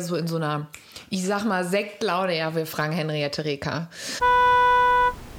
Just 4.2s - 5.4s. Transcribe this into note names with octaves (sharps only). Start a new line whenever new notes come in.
B4